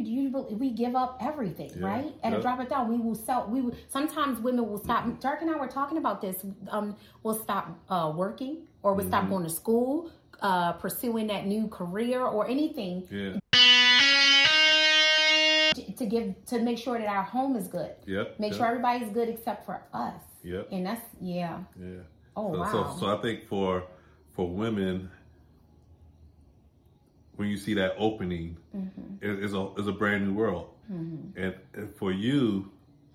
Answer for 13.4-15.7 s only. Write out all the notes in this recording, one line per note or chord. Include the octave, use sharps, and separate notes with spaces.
B3
C#4
D#4